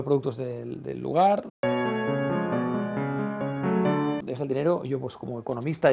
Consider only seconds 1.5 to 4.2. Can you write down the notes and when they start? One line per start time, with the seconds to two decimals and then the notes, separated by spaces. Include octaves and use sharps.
1.63 B2 C#5
1.85 A3
2.07 C#3
2.30 F3 G#3
2.52 B2 D5
2.74 G#3
2.97 C#3
3.19 G#3
3.41 C#3 C#5
3.63 F#3 A3
3.85 D3 D5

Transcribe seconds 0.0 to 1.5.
de productos del, del, lugar,